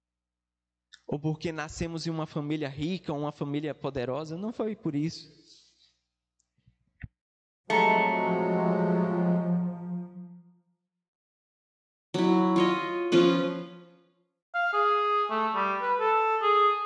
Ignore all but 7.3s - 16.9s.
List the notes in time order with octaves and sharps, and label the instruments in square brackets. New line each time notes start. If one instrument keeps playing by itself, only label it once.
[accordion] C3 F#3 G#3 [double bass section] F3 [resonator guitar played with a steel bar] A3 [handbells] A#5 C#7
[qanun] F#3 E4
F4 C#5 D#5
F3 C#4 F4 B4
[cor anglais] F5
G#4
A3
G3
B4
A4
G#4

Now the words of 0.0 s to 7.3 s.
ou porque nascemos em uma família rica, uma família poderosa, não foi por isso.